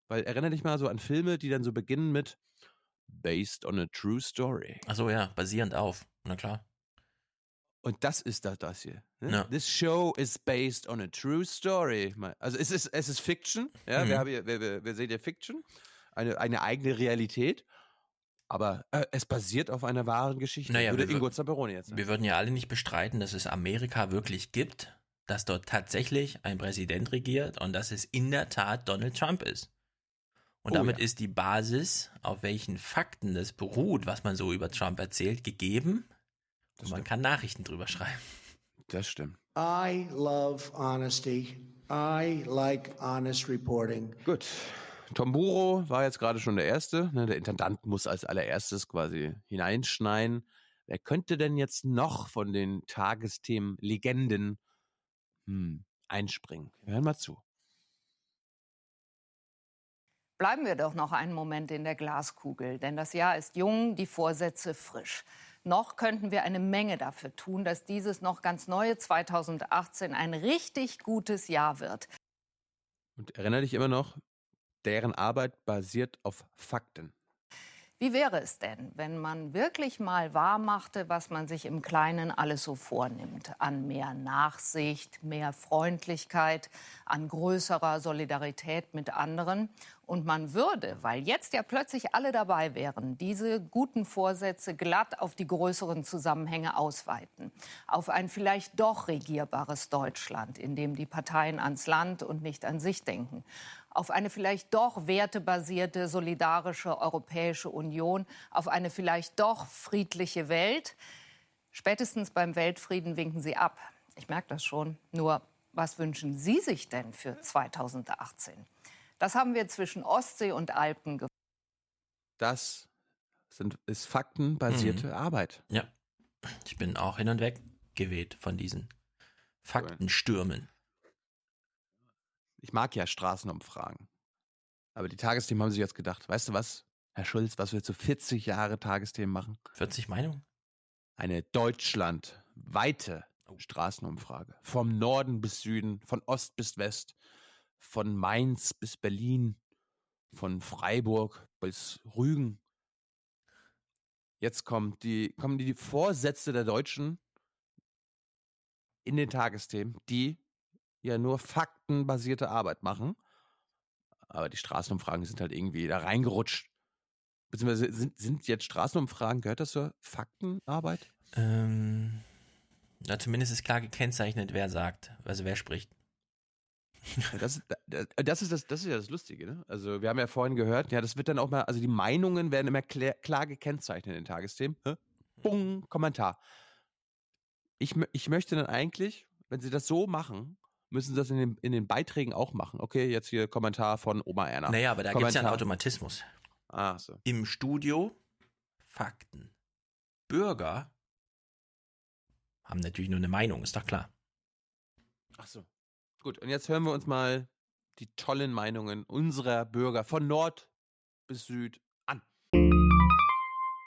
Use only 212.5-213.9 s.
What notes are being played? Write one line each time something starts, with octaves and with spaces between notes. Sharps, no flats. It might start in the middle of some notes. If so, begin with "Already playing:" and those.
D2 D3 F3
D#6
D6
B5
D#6
D6
C6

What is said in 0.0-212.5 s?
Weil erinnere dich mal so an Filme, die dann so beginnen mit Based on a True Story. Achso, ja, basierend auf. Na klar. Und das ist das, das hier. Ne? Ja. This show is based on a true story. Also es ist, es ist Fiction. Ja, mhm. wir, haben hier, wir, wir, sehen hier Fiction. Eine, eine eigene Realität. Aber äh, es basiert auf einer wahren Geschichte. Naja, würde Ingo Zamperoni jetzt sagen. Wir würden ja alle nicht bestreiten, dass es Amerika wirklich gibt, dass dort tatsächlich ein Präsident regiert und dass es in der Tat Donald Trump ist. Und oh, damit ja. ist die Basis, auf welchen Fakten das beruht, was man so über Trump erzählt, gegeben. Und man kann Nachrichten drüber schreiben. Das stimmt. I love honesty. I like honest reporting. Gut. Tomburo war jetzt gerade schon der Erste. Ne? Der Intendant muss als allererstes quasi hineinschneien. Wer könnte denn jetzt noch von den Tagesthemen Legenden hm, einspringen? Wir hören mal zu. Bleiben wir doch noch einen Moment in der Glaskugel, denn das Jahr ist jung, die Vorsätze frisch. Noch könnten wir eine Menge dafür tun, dass dieses noch ganz neue 2018 ein richtig gutes Jahr wird. Und erinnere dich immer noch, deren Arbeit basiert auf Fakten. Wie wäre es denn, wenn man wirklich mal wahr machte, was man sich im Kleinen alles so vornimmt? An mehr Nachsicht, mehr Freundlichkeit, an größerer Solidarität mit anderen. Und man würde, weil jetzt ja plötzlich alle dabei wären, diese guten Vorsätze glatt auf die größeren Zusammenhänge ausweiten. Auf ein vielleicht doch regierbares Deutschland, in dem die Parteien ans Land und nicht an sich denken auf eine vielleicht doch wertebasierte, solidarische Europäische Union, auf eine vielleicht doch friedliche Welt. Spätestens beim Weltfrieden winken Sie ab. Ich merke das schon. Nur Was wünschen Sie sich denn für 2018? Das haben wir zwischen Ostsee und Alpen gefunden. Das sind, ist faktenbasierte mhm. Arbeit. Ja. Ich bin auch hin und weg geweht von diesen Faktenstürmen. Ich mag ja Straßenumfragen. Aber die Tagesthemen haben sich jetzt gedacht, weißt du was, Herr Schulz, was wir zu 40 Jahre Tagesthemen machen? 40 Meinungen? Eine deutschlandweite oh. Straßenumfrage. Vom Norden bis Süden, von Ost bis West, von Mainz bis Berlin, von Freiburg bis Rügen. Jetzt kommt die, kommen die Vorsätze der Deutschen in den Tagesthemen, die ja nur faktenbasierte Arbeit machen. Aber die Straßenumfragen sind halt irgendwie da reingerutscht. Beziehungsweise sind, sind jetzt Straßenumfragen, gehört das zur Faktenarbeit? Ähm, na, zumindest ist klar gekennzeichnet, wer sagt, also wer spricht. Das, das, ist das, das ist ja das Lustige, ne? Also, wir haben ja vorhin gehört, ja, das wird dann auch mal, also die Meinungen werden immer klar, klar gekennzeichnet in den Tagesthemen. Hä? Bung, Kommentar. Ich, ich möchte dann eigentlich, wenn sie das so machen, müssen sie das in den, in den Beiträgen auch machen. Okay, jetzt hier Kommentar von Oma Erna. Naja, aber da gibt es ja einen Automatismus. Ah, so. Im Studio Fakten. Bürger haben natürlich nur eine Meinung, ist doch klar. Ach so. Gut, und jetzt hören wir uns mal die tollen Meinungen unserer Bürger von Nord bis Süd an.